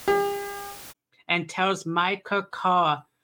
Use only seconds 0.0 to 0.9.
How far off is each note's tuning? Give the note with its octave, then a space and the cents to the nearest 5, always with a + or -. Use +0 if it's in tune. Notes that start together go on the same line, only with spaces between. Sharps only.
G4 +45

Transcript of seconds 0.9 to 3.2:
and tells Michael Carr